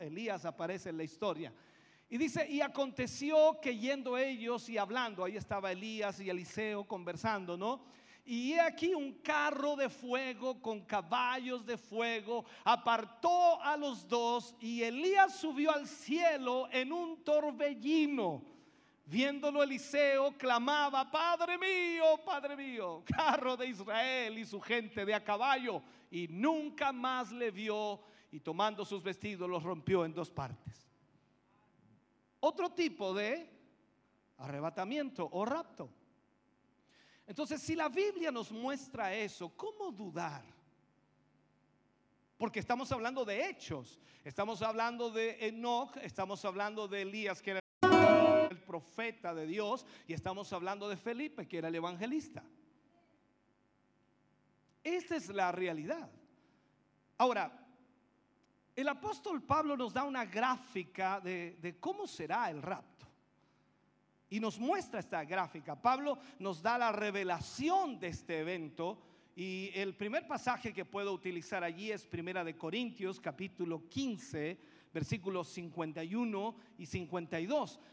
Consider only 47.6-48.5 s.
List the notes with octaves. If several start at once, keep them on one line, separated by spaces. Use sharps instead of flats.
F#4
E4
D#4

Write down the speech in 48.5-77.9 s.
el profeta de Dios, y estamos hablando de Felipe, que era el evangelista. Esta es la realidad. Ahora, el apóstol Pablo nos da una gráfica de, de cómo será el rapto. Y nos muestra esta gráfica. Pablo nos da la revelación de este evento. Y el primer pasaje que puedo utilizar allí es Primera de Corintios, capítulo 15, versículos 51 y 52.